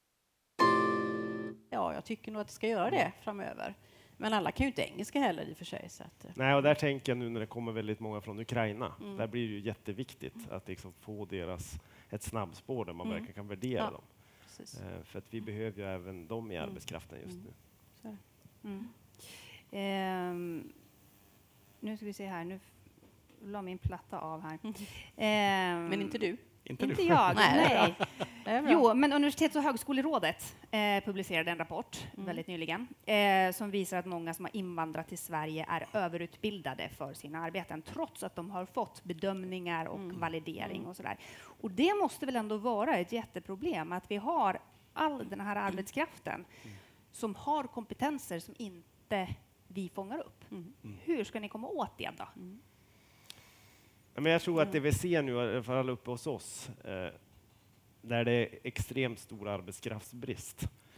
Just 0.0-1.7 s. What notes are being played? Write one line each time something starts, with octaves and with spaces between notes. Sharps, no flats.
F2 A2 C3 D5 C6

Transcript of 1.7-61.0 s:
Ja, jag tycker nog att det ska göra det framöver. Men alla kan ju inte engelska heller i och för sig. Så att, eh. Nej, och där tänker jag nu när det kommer väldigt många från Ukraina. Mm. Där blir det ju jätteviktigt mm. att liksom få deras, ett snabbspår där man mm. verkligen kan värdera ja. dem. Eh, för att vi behöver ju även dem i arbetskraften just mm. nu. Eh, nu ska vi se här. Nu la min platta av här. Eh, Men inte du? Inte, inte jag, nej. nej. Jo, men Universitets och högskolerådet eh, publicerade en rapport mm. väldigt nyligen eh, som visar att många som har invandrat till Sverige är överutbildade för sina arbeten trots att de har fått bedömningar och mm. validering mm. och sådär. Och det måste väl ändå vara ett jätteproblem att vi har all den här arbetskraften mm. som har kompetenser som inte vi fångar upp. Mm. Hur ska ni komma åt det då? Mm. Men jag tror att det vi ser nu, i alla fall uppe hos oss, eh, där det är extremt stor arbetskraftsbrist.